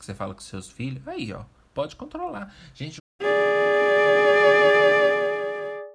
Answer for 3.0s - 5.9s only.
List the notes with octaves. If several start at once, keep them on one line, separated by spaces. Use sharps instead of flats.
G#4 D5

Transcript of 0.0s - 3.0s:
que você fala com seus filhos. Aí, ó. Pode controlar. Gente,